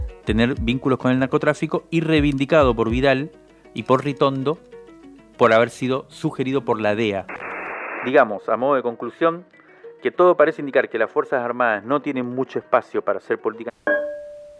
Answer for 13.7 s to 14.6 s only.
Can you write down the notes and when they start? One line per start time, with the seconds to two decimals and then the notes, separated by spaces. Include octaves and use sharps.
13.87 D5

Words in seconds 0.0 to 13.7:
tener vínculos con el narcotráfico y reivindicado por Vidal y por Ritondo por haber sido sugerido por la DEA. Digamos, a modo de conclusión, que todo parece indicar que las Fuerzas Armadas no tienen mucho espacio para hacer política